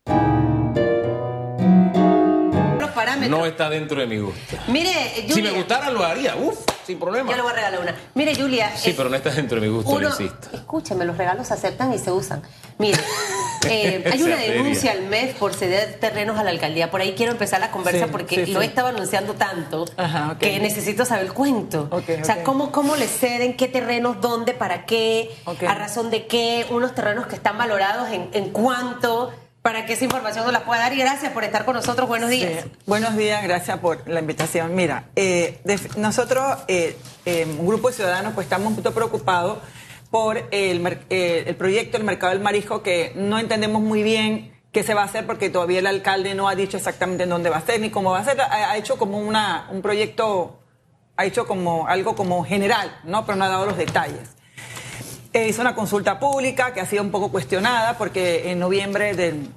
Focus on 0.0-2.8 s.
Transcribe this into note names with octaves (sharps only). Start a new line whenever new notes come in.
D2 A#2 C#3 D#4 E4 G5
F4 A#4 D5
B2
F3 F#3 E4
D#4 F#4 G#4 E5 F5
D3 G#3 G#4 B4 A5